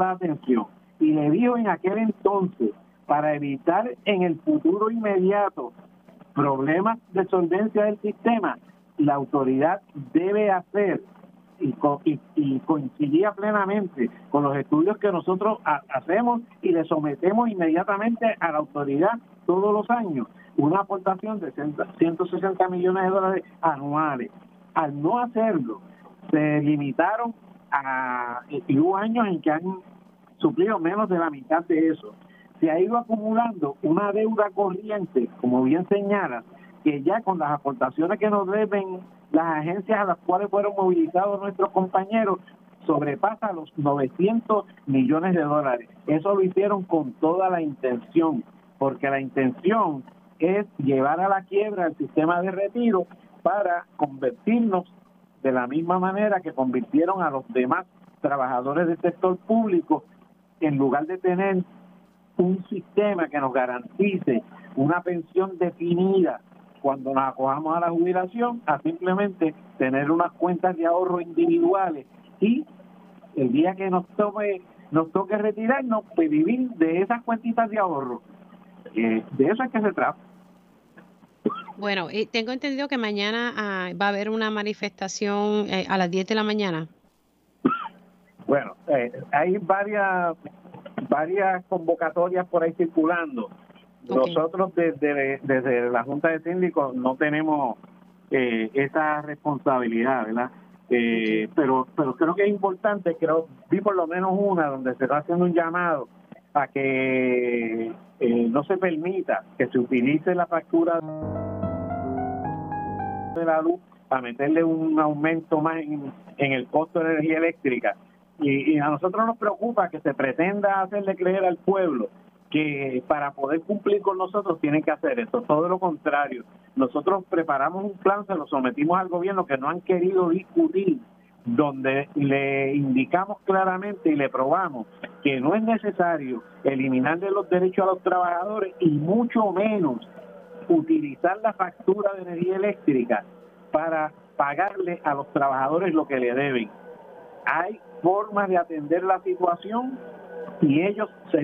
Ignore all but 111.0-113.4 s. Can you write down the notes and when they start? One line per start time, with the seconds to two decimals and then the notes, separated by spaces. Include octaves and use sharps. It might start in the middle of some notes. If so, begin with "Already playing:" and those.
Already playing: D#3
111.08 D#5
111.22 G1
111.35 E5
111.63 F2 E5
111.90 F5
112.04 C3
112.17 F#5
112.44 D#3 G#5
112.72 G#5
112.86 G1
112.99 G5